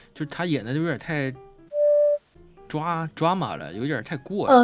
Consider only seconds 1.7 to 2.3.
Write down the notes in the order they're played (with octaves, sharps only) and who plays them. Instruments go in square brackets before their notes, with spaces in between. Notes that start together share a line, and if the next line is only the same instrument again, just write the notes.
[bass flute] D5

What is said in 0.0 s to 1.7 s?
就是他演的就有点太。